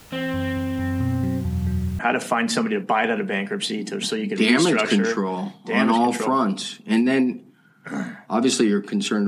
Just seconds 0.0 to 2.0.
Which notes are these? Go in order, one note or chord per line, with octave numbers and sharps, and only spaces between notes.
E3 C4
F#2
F#2
F#2
B2
F#3
E2
F#3